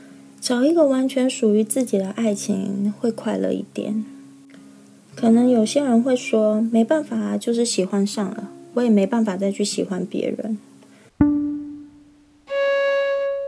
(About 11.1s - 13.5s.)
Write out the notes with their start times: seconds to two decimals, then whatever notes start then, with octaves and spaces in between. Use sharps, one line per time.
11.21 D4
12.50 C#5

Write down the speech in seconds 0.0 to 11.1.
找一个完全属于自己的爱情会快乐一点。可能有些人会说，没办法，就是喜欢上了，我也没办法再去喜欢别人，